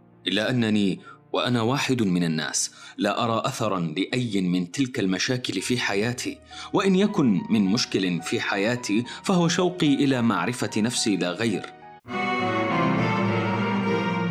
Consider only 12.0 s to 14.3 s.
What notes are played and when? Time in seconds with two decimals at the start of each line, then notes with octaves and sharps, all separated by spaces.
12.10 B2 G3 F#4
12.38 A2 F#3
12.67 C3 E3 G3 F4
12.96 A#2 G3 A4
13.25 A2 F#3 A#4
13.54 B2 G3
13.82 A2 F3 A#4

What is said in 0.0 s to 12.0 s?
إلا أنني وأنا واحد من الناس لا أرى اثرا لأي من تلك المشاكل في حياتي. وإن يكن من مشكل في حياتي فهو شوقي إلى معرفة نفسي لا غير.